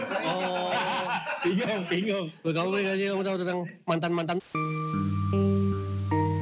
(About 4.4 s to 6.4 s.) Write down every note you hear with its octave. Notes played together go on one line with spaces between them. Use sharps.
D#3 D6
G2
G3
G2
D#3 A#5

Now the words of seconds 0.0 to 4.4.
oh. bingung, bingung. Kamu penting gak sih kamu tahu tentang mantan-mantan?